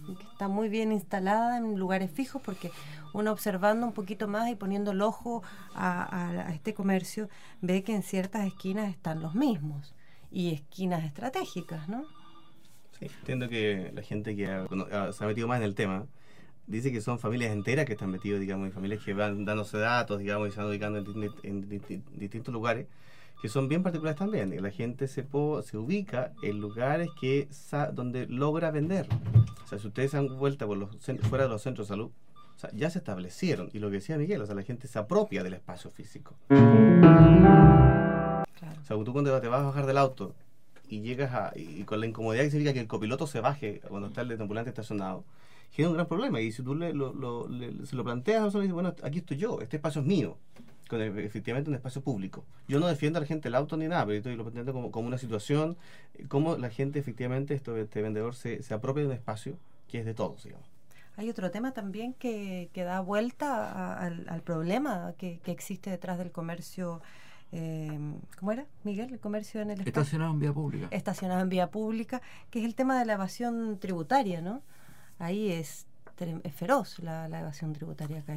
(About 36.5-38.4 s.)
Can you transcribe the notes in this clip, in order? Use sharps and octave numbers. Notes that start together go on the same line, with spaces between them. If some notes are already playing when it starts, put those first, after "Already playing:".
Already playing: C#3
A#2
A3
F3
D#3 E3
A#1
F#3
D#3 G3
C2
C2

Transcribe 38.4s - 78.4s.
Claro. O sea, tú cuando te vas a bajar del auto y llegas a, y con la incomodidad que significa que el copiloto se baje cuando está el ambulante estacionado, genera un gran problema. Y si tú le, lo, lo- le- se lo planteas a la persona, dice, bueno, aquí estoy yo, este espacio es mío. Con efectivamente un espacio público. Yo no defiendo a la gente el auto ni nada, pero yo estoy- lo planteo como, como una situación, eh, cómo la gente efectivamente, esto, este vendedor se, se apropia de un espacio que es de todos, digamos. Hay otro tema también que, que da vuelta a- al, al problema que, que existe detrás del comercio. eh, ¿Cómo era, Miguel? El comercio en el espacio Estacionado en vía pública. estacionado en vía pública, que es el tema de la evasión tributaria, ¿no? Ahí es, es feroz la, la evasión tributaria acá.